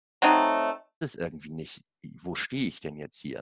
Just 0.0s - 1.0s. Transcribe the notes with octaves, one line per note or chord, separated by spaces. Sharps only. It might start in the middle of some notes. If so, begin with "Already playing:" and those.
F#3 A3 C4 D#4